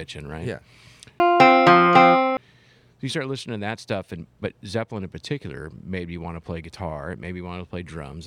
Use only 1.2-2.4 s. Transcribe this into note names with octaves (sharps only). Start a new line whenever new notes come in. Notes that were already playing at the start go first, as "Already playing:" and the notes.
Already playing: F4
C4
F3
C4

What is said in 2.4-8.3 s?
So you start listening to that stuff, and but Zeppelin in particular made me want to play guitar. It made me want to play drums.